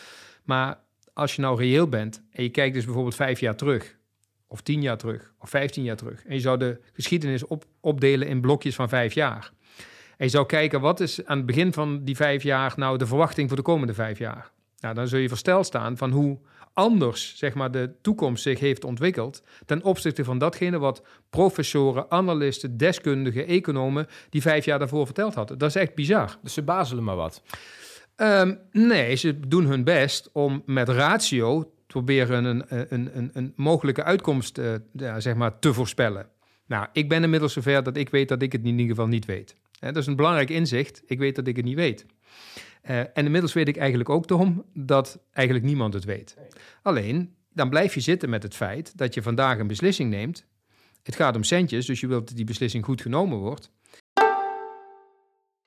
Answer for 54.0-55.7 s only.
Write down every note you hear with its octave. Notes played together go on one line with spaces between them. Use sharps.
G4 A4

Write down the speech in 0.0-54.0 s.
Maar als je nou reëel bent en je kijkt dus bijvoorbeeld vijf jaar terug of tien jaar terug, of vijftien jaar terug. En je zou de geschiedenis op, opdelen in blokjes van vijf jaar. En je zou kijken, wat is aan het begin van die vijf jaar nou de verwachting voor de komende vijf jaar? Nou, dan zul je versteld staan van hoe anders zeg maar, de toekomst zich heeft ontwikkeld ten opzichte van datgene wat professoren, analisten, deskundigen, economen die vijf jaar daarvoor verteld hadden. Dat is echt bizar. Dus ze bazelen maar wat? Um, nee, ze doen hun best om met ratio proberen een, een, een, een mogelijke uitkomst uh, ja, zeg maar te voorspellen. Nou, ik ben inmiddels zover dat ik weet dat ik het in ieder geval niet weet. Dat is een belangrijk inzicht. Ik weet dat ik het niet weet. Uh, en inmiddels weet ik eigenlijk ook, Tom, dat eigenlijk niemand het weet. Alleen, dan blijf je zitten met het feit dat je vandaag een beslissing neemt. Het gaat om centjes, dus je wilt dat die beslissing goed genomen wordt.